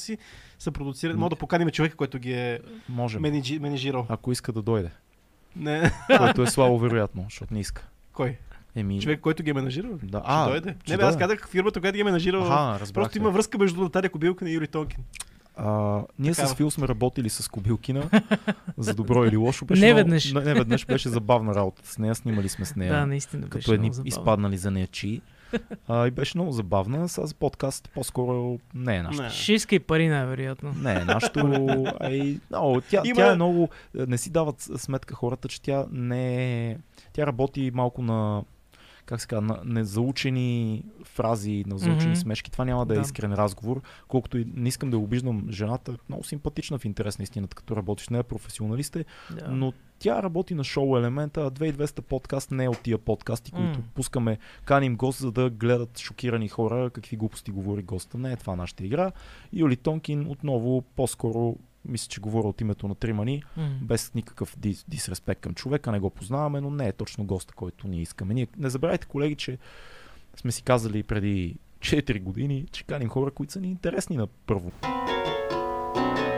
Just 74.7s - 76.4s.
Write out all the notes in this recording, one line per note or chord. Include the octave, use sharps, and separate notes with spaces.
B3 C4 B4 F5
F#4 A#4 C#5 F5
A4 C#5 F5
B3 F4
B2 F#3 C4 D4
F#4 A4 C#5 D#5